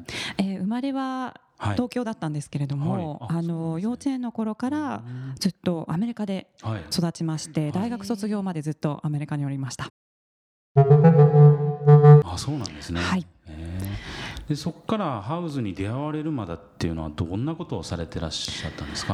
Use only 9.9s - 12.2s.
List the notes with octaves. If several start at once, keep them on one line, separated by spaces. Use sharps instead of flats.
C#3
D3
E3
D3
D3
D3
D3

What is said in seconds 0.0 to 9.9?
えー生まれははい。東京だったんですけれども、はい。ああの幼稚園の頃からずっとアメリカではい。育ちまして、大学卒業までずっとアメリカにおりました。